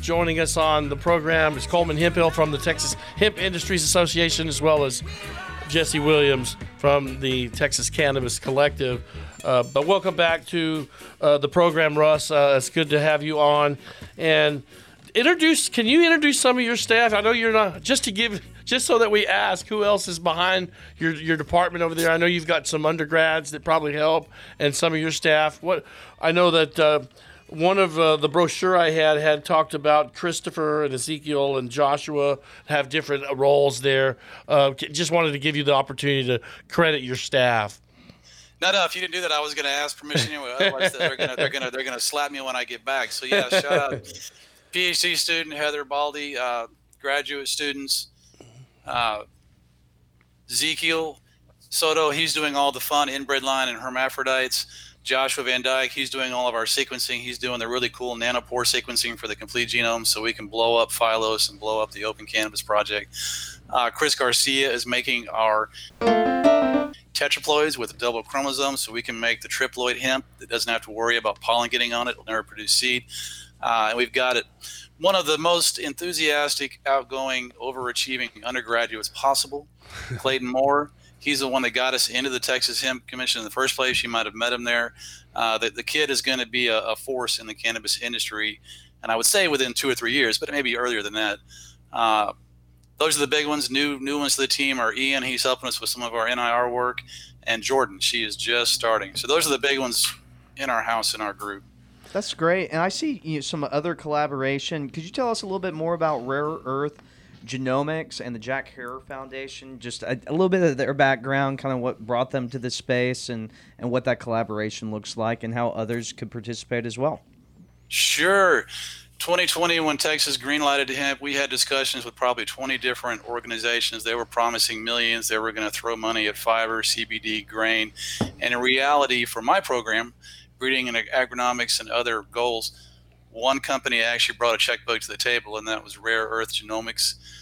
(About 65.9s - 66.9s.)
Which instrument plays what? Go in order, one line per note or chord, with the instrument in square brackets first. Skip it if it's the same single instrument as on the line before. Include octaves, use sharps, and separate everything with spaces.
[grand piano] A#3
[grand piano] A3 [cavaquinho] F4
[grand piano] C4
[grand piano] D4 [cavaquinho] A#4 E5
[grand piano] C4
D4